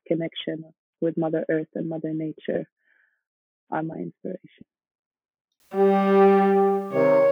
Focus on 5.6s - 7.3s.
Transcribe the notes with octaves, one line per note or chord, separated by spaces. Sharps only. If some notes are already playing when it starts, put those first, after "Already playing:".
G3 G4
C3 D#3 C#5